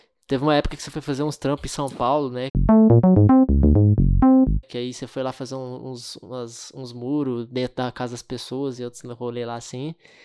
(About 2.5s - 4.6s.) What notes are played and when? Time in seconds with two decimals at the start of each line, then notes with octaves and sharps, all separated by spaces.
2.55 F#1
2.69 A3
2.90 A#2
3.03 F#3
3.16 G#2
3.29 C4
3.49 C#2
3.63 D2
3.75 G#2
3.98 F#1
4.22 C4
4.47 G#1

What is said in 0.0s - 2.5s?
Teve uma época que você foi fazer uns trampos em São Paulo, né?